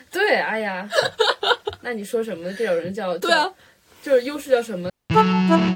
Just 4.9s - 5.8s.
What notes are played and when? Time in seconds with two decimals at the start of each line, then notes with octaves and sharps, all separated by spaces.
5.11 E3
5.15 F#3 A4
5.50 E4
5.57 A3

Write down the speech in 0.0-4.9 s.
对，哎呀，那你说什么？这种人叫对啊，，就是优势叫什么？